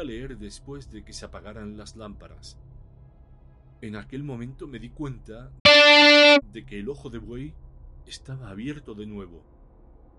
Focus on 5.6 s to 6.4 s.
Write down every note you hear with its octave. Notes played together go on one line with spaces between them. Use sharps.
D4 D5